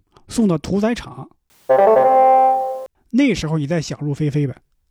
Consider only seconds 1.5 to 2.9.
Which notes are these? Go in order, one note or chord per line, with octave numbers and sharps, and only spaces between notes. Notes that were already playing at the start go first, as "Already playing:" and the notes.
C3
G3
A3
C3
C4